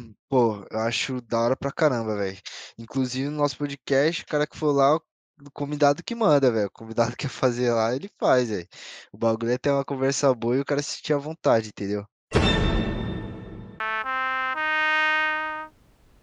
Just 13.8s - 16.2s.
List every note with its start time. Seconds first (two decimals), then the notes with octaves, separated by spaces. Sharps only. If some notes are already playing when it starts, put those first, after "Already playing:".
Already playing: A3
14.04 C4
14.55 D#4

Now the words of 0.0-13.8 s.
pô, eu acho da hora pra caramba, velho. Inclusive no nosso podcast, o cara que for lá, o convidado que manda, velho. O convidado quer fazer lá, ele faz, velho. O bagulho é ter uma conversa boa e o cara se sentir à vontade, entendeu?